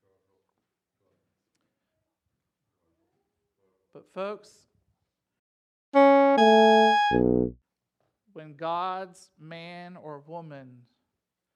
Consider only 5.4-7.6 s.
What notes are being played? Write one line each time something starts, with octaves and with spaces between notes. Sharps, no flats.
C#4
A3 G#5
B1